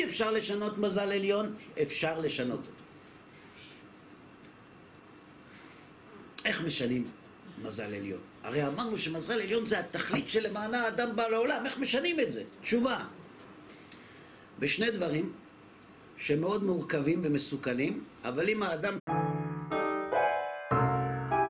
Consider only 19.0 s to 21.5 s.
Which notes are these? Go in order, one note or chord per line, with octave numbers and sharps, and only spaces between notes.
D2 E3 G#5
G3 D#4 G4 A4
B4 C5 D5 E5 F#5 G#5
C2 F#2 A3 A#4 C6 E6
E4 G4 G#5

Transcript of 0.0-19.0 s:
אפשר לשנות מזל עליון, אפשר לשנות אותו. איך משנים מזל עליון? הרי אמרנו שמזל עליון זה התכלית שלמענה האדם בא לעולם, איך משנים את זה? תשובה. בשני דברים שמאוד מורכבים ומסוכנים, אבל אם האדם